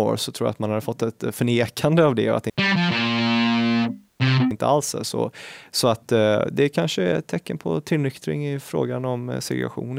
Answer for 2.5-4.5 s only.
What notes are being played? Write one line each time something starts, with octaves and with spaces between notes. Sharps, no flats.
G3
F3
A#2
C3